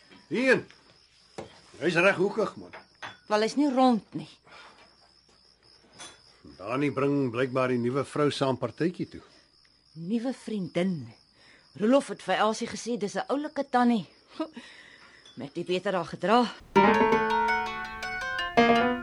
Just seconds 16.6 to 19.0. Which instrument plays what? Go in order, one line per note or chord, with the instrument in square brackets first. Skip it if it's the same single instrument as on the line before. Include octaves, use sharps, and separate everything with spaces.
[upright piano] G3 [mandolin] A#4
[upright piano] G#3
A3
[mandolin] C#5
[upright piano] A3
[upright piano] A3 [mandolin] F#5
[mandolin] A#4
F#5
F#4
F#4
F#5
C5
F4
[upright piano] A#3 [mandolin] G#4
[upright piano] A#3
[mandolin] F4
[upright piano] B3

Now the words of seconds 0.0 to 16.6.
Hierheen. Hy's reg hoekig man. Wel hy's nie rond nie. Dani bring blykbaar die nuwe vrou saam partytjie toe. Nuwe vriendin. Rolof het vir Elsie gesê dis 'n oulike tannie. Met die beter daar gedra